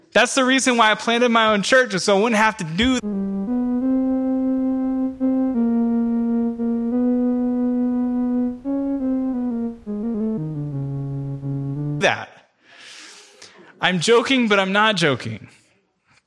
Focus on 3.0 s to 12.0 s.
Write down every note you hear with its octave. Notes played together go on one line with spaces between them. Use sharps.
G#3
G3
B3
C4
C4
A#3
A#3
B3
C#4
C4
B3
A#3
G#3
A#3
G#3
A3
D#3
D3
C#3
C#3
D3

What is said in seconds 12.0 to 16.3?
that. I'm joking, but I'm not joking.